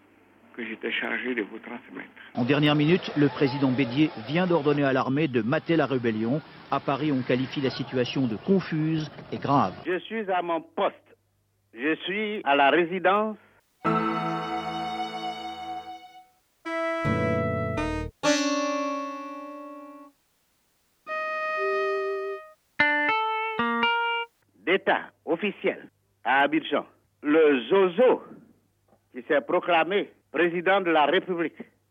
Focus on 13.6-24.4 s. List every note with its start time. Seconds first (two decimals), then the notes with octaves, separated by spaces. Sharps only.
13.85 E2 A3 F#5 E6
16.66 E4 E5
17.05 F#2 A#2 D3 A3 C#4 B4
17.78 D#1 D#4 A#4
18.23 C#4 D4
21.08 D#5
21.58 G4
22.80 D4
23.09 A4
23.59 A#3
23.83 A#4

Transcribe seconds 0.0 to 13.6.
que j'étais chargé de vous transmettre. En dernière minute, le président Bédier vient d'ordonner à l'armée de mater la rébellion. À Paris, on qualifie la situation de confuse et grave. Je suis à mon poste. Je suis à la résidence